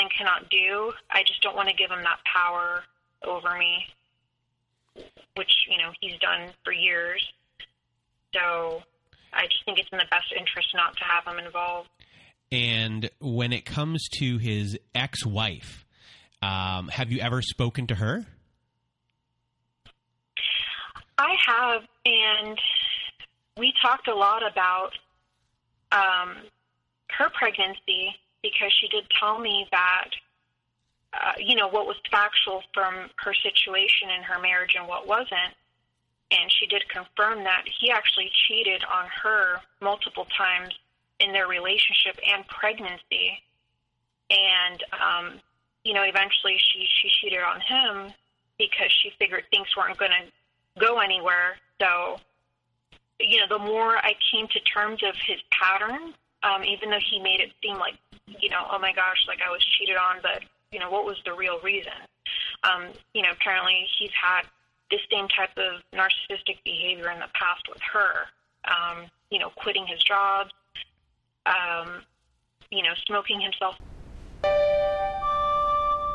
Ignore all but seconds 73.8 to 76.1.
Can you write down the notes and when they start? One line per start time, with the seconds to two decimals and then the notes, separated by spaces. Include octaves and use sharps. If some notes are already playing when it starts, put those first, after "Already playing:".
74.44 D5 G5
75.21 D6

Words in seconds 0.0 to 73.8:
and cannot do. I just don't want to give him that power over me, which, you know, he's done for years. So I just think it's in the best interest not to have him involved. And when it comes to his ex wife, um, have you ever spoken to her? I have, and we talked a lot about um, her pregnancy because she did tell me that, uh, you know, what was factual from her situation in her marriage and what wasn't. And she did confirm that he actually cheated on her multiple times in their relationship and pregnancy. And, um, you know, eventually she, she cheated on him because she figured things weren't going to go anywhere. So, you know, the more I came to terms of his pattern, um, even though he made it seem like you know, oh my gosh, like I was cheated on, but you know, what was the real reason? Um, you know, apparently he's had this same type of narcissistic behavior in the past with her. Um, you know, quitting his job, um, you know, smoking himself